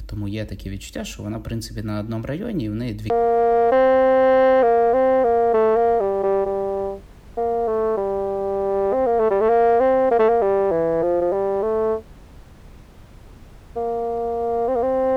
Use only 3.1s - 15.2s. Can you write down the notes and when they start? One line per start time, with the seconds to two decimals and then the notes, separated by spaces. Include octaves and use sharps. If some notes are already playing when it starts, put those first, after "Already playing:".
Already playing: A#3
3.72 C4
4.62 A#3
4.94 C4
5.24 A#3
5.54 A3
5.76 A#3
6.00 G3
6.23 G3
6.46 G3
7.37 A#3
7.68 A3
7.97 G3
8.93 C4
9.06 A#3
9.20 A3
9.31 G3
9.41 A3
9.50 A#3
9.80 C4
10.11 A#3
10.19 A3
10.29 A#3
10.42 G3
10.71 E3
11.03 F3
11.21 F3
11.33 G3
11.63 A3
13.76 A#3
14.68 C4
14.75 A#3
14.82 C4